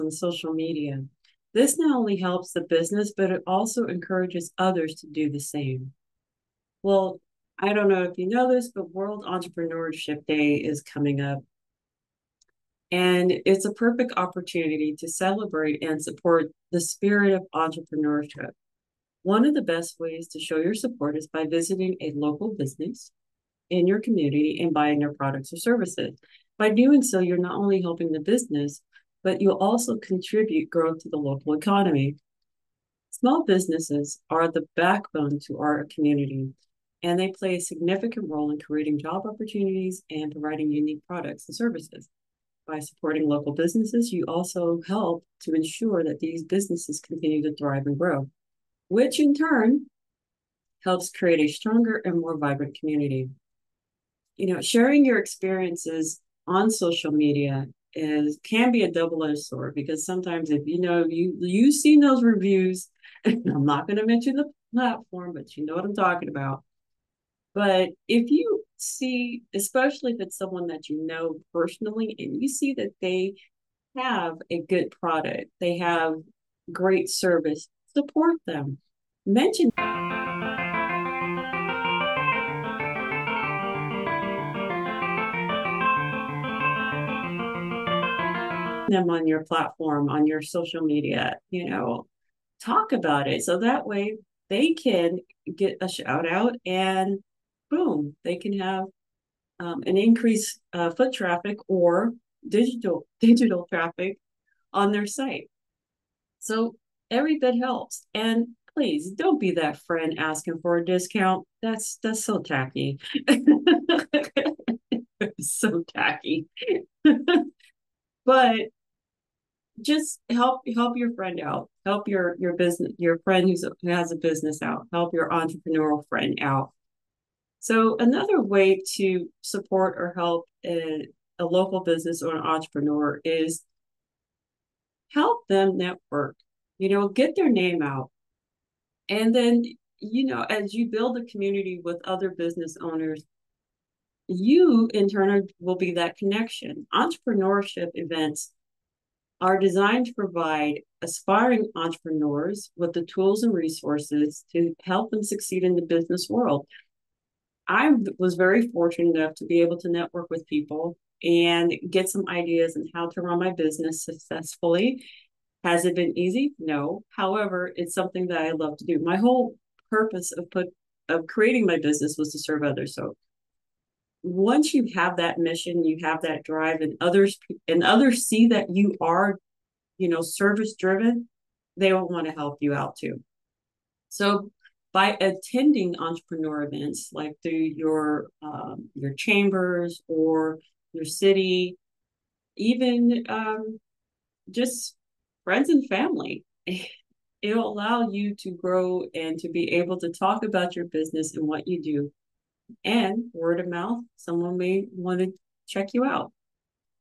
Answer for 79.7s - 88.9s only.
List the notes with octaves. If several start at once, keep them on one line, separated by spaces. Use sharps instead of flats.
A3 C4 F4
F3
A3 C4
F3
A3 C4
F3 F4
A3 C4 E4
F3 F4
C4
F3
C4
F3 G4
C4 A#4
F3 A#4
C4 D5
D3 C5
C5
A3 C4 A#4
D3
A3 C4
D3 A4
A3 C4 G4
D3 A4
A3 C4 A#4
A4
D3 G4
G3 A#3
D3
G3 A#3
D3 E4
G3 A#3
D3
G3 A#3
F3 F4
A3 C4 F4
F3 G4
A3 C4 A4
F3 A#4
A3 C4 D5
F3 G4
A3 C4 C5
D3
A3 C4
D3
A3 C4
D3 C5
A3 C4
D3
A3 C4
F3
A#3
F3
A#3
F3 D5
A#3 C5
F3 E4
A#3 F4
F3 E4
A#3